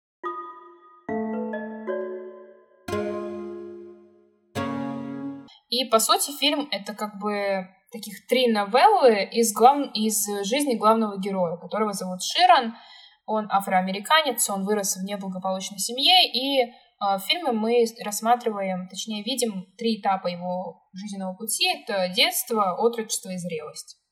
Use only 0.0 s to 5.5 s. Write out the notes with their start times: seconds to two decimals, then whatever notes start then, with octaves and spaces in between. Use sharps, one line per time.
0.24 F4 D#6
1.09 A3 F5
1.33 B4
1.53 D#5
1.87 F#4 C#5 D5
2.88 G#3 F4
4.55 C#3 A#3 C#4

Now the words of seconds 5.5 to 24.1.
и, по сути, фильм— это как бы таких три новеллы из, глав... из жизни главного героя, которого зовут Ширан. Он афроамериканец, он вырос в неблагополучной семье, и в фильме мы рассматриваем, точнее, видим три этапа его жизненного пути. Это детство, отрочество и зрелость.